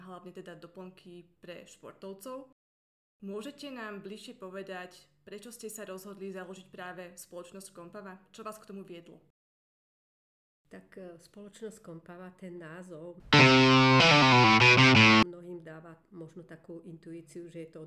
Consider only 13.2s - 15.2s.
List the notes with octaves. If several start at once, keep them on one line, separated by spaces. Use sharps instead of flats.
D3
C3
E3
D3
C3
B2
A2
B2
C3
A2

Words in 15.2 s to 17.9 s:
mnohým dáva možno takú intuíciu, že je to